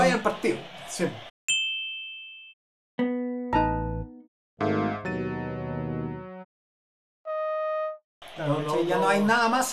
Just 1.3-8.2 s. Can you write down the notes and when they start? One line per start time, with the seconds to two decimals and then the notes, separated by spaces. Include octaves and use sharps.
1.48 E7 G7
2.99 B3
3.53 A1 A2 D#4 B4 A5 A#5
4.61 G#1 G#2 A3 E5 F5
5.05 D#2 B2 F#3 A6 D#7
7.27 D#5